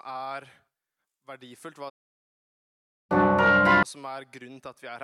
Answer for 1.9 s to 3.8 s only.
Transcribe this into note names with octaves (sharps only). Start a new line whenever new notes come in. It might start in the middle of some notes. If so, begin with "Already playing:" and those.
C2 F#2 D4 F#4
A#4
C6
F4 B5